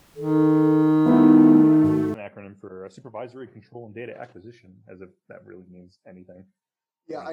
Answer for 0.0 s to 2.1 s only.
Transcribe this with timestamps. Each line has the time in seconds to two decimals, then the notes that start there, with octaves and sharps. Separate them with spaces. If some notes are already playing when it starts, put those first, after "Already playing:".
0.16 D#3 A4
1.06 G3 A3 B3 D#4 E4
1.83 G#2 F#4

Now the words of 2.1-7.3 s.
an acronym for uh, Supervisory Control and Data Acquisition, as if that really means anything. Yeah, I